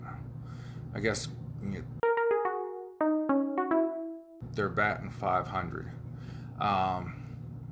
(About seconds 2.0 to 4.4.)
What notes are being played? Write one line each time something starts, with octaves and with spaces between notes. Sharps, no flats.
A#4
A#4
G#4
F#4
D#4
C#4
F#4
E4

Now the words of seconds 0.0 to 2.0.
know. I guess you know,